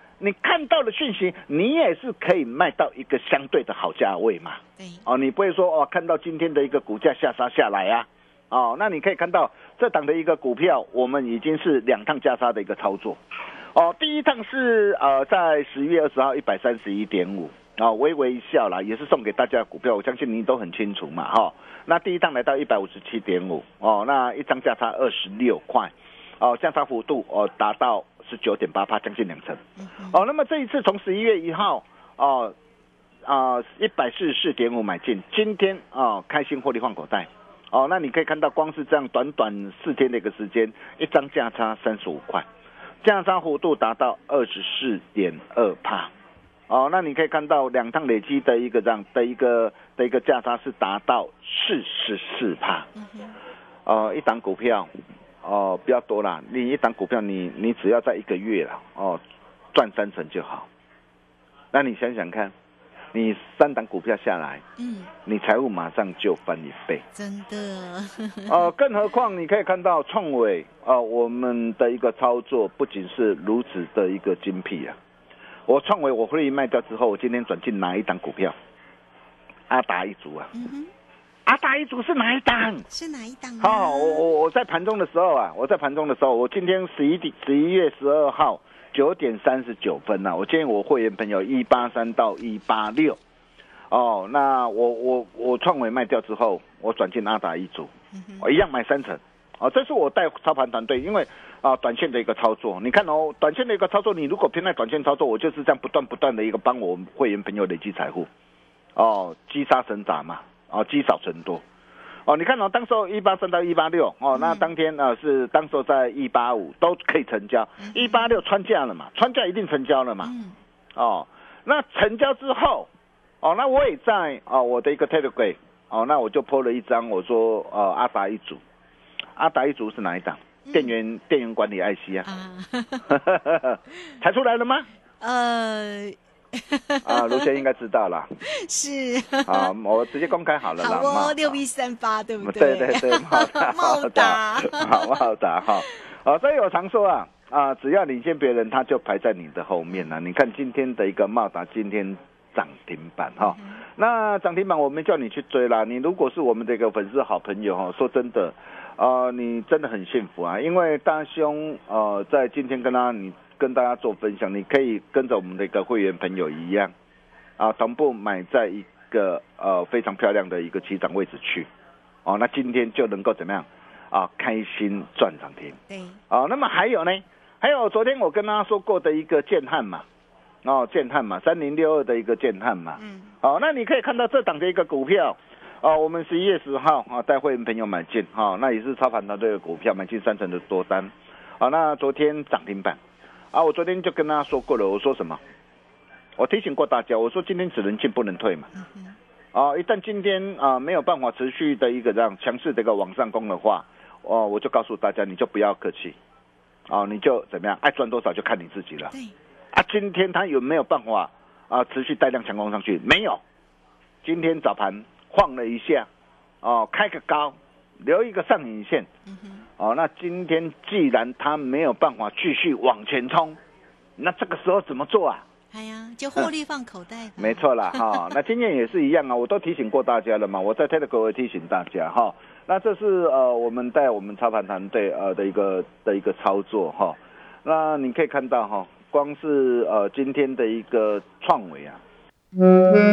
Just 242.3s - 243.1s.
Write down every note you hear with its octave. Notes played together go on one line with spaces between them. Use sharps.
F#3
G#3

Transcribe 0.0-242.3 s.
你看到的讯息，你也是可以卖到一个相对的好价位嘛。对，哦，你不会说哦，看到今天的一个股价下杀下来啊，哦，那你可以看到这档的一个股票，我们已经是两趟加杀的一个操作。哦，第一趟是呃在十月二十号一百三十一点五。啊，微微一笑啦，也是送给大家的股票，我相信您都很清楚嘛哈、那第一趟来到一百五十七点五。哦，那一张价差二十六块。哦，价差幅度哦达到十九点八帕，将近两成哦。那么这一次从十一月一号哦啊一百四十四点五买进，今天哦开心获利换口袋。哦，那你可以看到，光是这样短短四天的一个时间，一张价差三十五块，价差幅度达到二十四点二帕。哦，那你可以看到两趟累积的一个这样的一个的一个价差是达到四十四帕。哦，一档股票，哦，不要多啦，你一档股票你你只要在一个月了，哦，赚三成就好。那你想想看，你三档股票下来，嗯，你财务马上就翻一倍。真的，呃， 更何况你可以看到创伟啊、呃我们的一个操作不仅是如此的一个精辟啊。我创伟我会议卖掉之后，我今天转进哪一档股票？阿达一族啊，嗯哼，阿达一组是哪一档？是哪一档啊？好、我我我在盘中的时候啊，我在盘中的时候，我今天十一点十一月十二号九点三十九分呐、我建议我会员朋友一八三到一八六。哦，那我我我创伟卖掉之后，我转进阿达一组，我一样买三成。哦，这是我带操盘团队，因为啊短线的一个操作，你看哦，短线的一个操作，你如果偏爱短线操作，我就是这样不断不断的一个帮我会员朋友累积财富。哦，积沙成塔嘛，哦，积少成多。哦，你看哦，当时候一八三到一八六，哦，那当天呢、呃、是当时候在一八五都可以成交，一八六穿价了嘛，穿价一定成交了嘛。嗯，哦，那成交之后，哦，那我也在哦我的一个 Telegram，哦，那我就 po 了一张，我说呃阿达一组，阿达一组是哪一档？电源电源管理 IC 啊，啊，猜出来了吗？呃，啊，卢先应该知道了。是，啊，我直接公开好了啦。好哦，六一三八，对不对对对，茂达茂达，好茂达哈。啊，所以我常说啊啊，只要领先别人，他就排在你的后面了。你看今天的一个茂达，今天涨停板哈。那涨停板我没叫你去追啦。你如果是我们的一个粉丝好朋友哈，说真的，啊，你真的很幸福啊，因为大兄呃在今天跟他你跟大家做分享，你可以跟着我们的一个会员朋友一样啊，同步买在一个呃非常漂亮的一个起涨位置去，哦，那今天就能够怎么样啊？开心赚涨停。对，哦，那么还有呢？还有昨天我跟大家说过的一个建汉嘛，哦，建汉嘛，三零六二的一个建汉嘛，嗯，哦，那你可以看到这档的一个股票，哦，我们十一月十号啊带会员朋友买进，哈、哦，那也是操盘团队的股票，买进三成的多单，啊、那昨天涨停板，啊，我昨天就跟大家说过了，我说什么？我提醒过大家，我说今天只能进不能退嘛，啊、一旦今天啊、没有办法持续的一个这样强势的一个往上攻的话，哦，我就告诉大家，你就不要客气，哦，你就怎么样，爱赚多少就看你自己了。对，啊，今天它有没有办法啊持续带量强攻上去？没有，今天早盘晃了一下，哦，开个高，留一个上影线，嗯哼，哦，那今天既然它没有办法继续往前冲，那这个时候怎么做啊？哎呀，就获利放口袋吧，没错啦，哈、 那今天也是一样啊，我都提醒过大家了嘛，我在 Telegram 也提醒大家哈、那这是呃我们带我们操盘团队呃的一个的一个操作哈、那你可以看到哈、光是呃今天的一个创维啊，